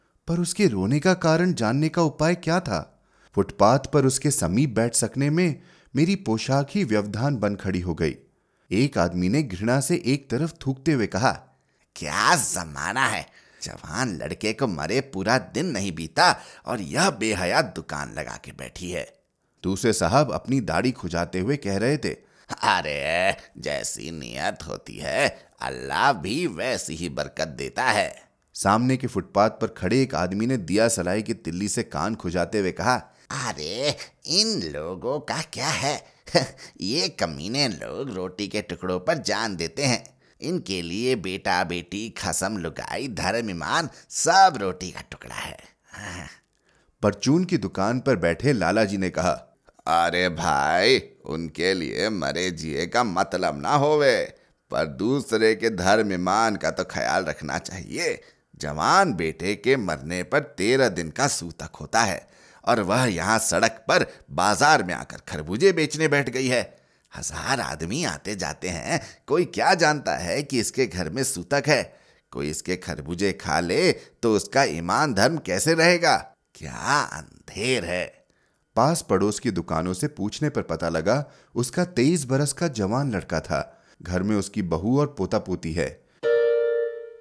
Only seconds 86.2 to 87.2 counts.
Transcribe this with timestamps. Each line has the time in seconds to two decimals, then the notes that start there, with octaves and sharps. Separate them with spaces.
86.23 A4 A#4 D5